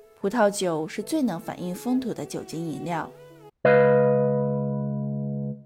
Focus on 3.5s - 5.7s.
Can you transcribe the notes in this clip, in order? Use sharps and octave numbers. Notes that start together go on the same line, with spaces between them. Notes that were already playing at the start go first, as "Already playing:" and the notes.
C#2 B4 D#5 F5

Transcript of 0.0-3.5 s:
葡萄酒是最能反映风土的酒精饮料。